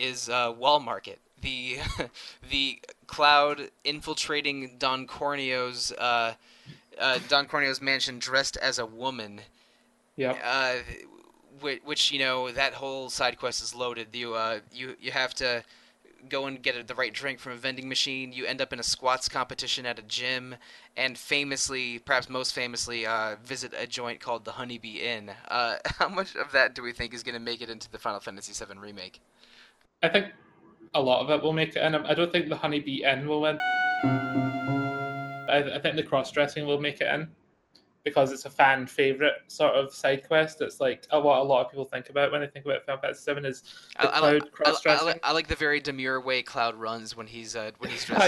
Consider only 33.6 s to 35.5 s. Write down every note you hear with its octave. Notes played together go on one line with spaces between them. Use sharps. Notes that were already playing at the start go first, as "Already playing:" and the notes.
Already playing: F#5
C3 F5
C3
C#3